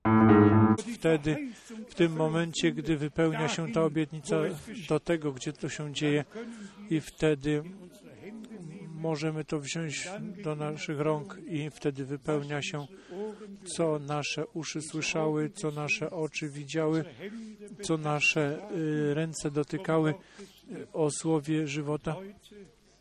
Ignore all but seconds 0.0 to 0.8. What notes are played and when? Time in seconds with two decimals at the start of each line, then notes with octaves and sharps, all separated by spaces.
0.05 A2
0.21 A2
0.29 G#2
0.52 A2